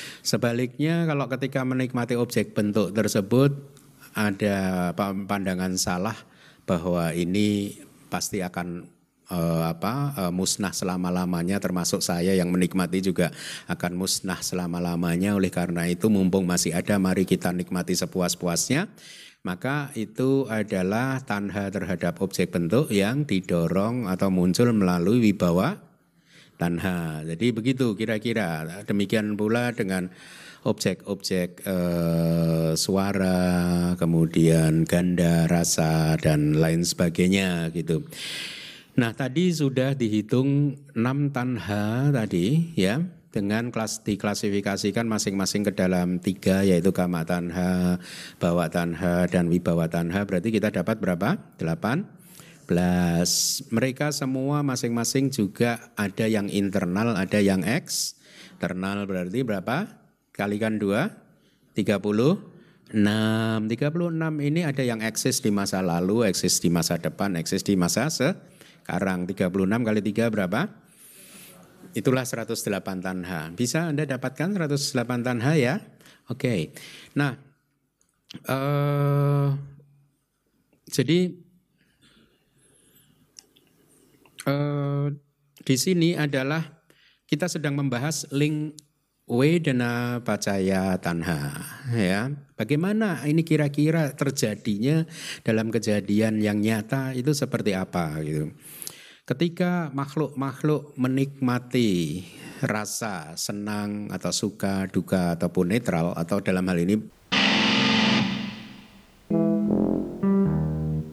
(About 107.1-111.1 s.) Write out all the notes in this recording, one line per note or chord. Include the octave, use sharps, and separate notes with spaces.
C2 A2
E3 G#3
F1
G3
D#2